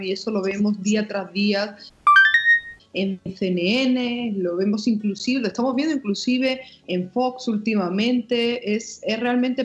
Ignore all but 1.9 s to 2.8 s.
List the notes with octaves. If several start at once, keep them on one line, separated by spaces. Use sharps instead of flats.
D6
G6
A6
A#6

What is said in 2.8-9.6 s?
en CNN, lo vemos inclusive, lo estamos viendo inclusive en Fox últimamente, es, es realmente